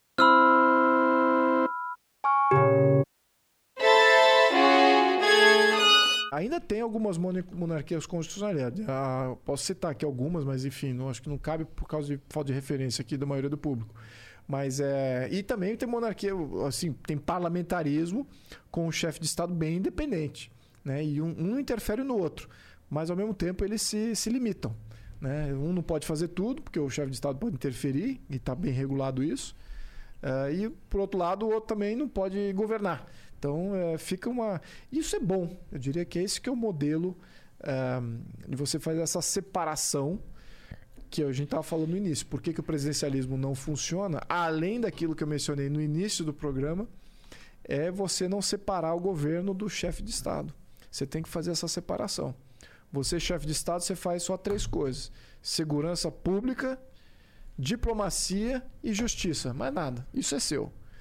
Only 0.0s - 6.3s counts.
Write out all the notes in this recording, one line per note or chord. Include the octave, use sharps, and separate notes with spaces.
C4 E4 C5 B5 E6 F6
G#5 C#6 F6
A#2 C#3 G4
A4 C5 E5 B5 A6
C#4 F4 F#4 G#4
A3 G#4 A4 G#6
D#6 F#6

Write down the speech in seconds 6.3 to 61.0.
Ainda tem algumas monarquias constitucionais. Ah, posso citar aqui algumas, mas enfim, não, acho que não cabe por causa de falta de referência aqui da maioria do público. Mas é. E também tem monarquia, assim, tem parlamentarismo com o chefe de Estado bem independente. Né? E um, um interfere no outro. Mas ao mesmo tempo eles se, se limitam. Né? Um não pode fazer tudo, porque o chefe de Estado pode interferir, e está bem regulado isso. Eh, e, por outro lado, o outro também não pode governar. Então, eh, fica uma. Isso é bom. Eu diria que esse que é o modelo eh, de você fazer essa separação que a gente estava falando no início. Por que, que o presidencialismo não funciona? Além daquilo que eu mencionei no início do programa, é você não separar o governo do chefe de Estado. Você tem que fazer essa separação. Você, chefe de Estado, você faz só três coisas: segurança pública, diplomacia e justiça. Mais nada. Isso é seu.